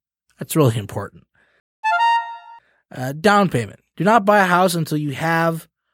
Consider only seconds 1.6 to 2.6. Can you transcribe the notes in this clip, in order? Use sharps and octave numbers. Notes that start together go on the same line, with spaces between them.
A5
F5
A#5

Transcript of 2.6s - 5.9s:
Uh, down payment. Do not buy a house until you have